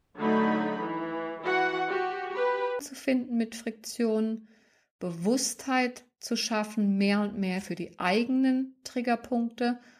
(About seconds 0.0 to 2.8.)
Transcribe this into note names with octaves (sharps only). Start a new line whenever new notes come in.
D3 F#3 A3 D#4 B5
E3
E3 F#4 F#5
F#4 G4
G4 B4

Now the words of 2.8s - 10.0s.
zu finden mit Friktionen, Bewusstheit zu schaffen, mehr und mehr für die eigenen Triggerpunkte